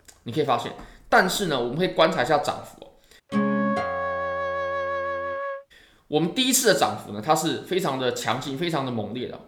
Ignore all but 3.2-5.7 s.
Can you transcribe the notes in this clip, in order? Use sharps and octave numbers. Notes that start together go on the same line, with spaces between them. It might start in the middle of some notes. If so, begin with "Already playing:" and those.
C3 G#3 C#4 C#5
F2 F5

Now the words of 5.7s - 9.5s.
我们第一次的涨幅呢，它是非常的强劲，非常的猛烈的。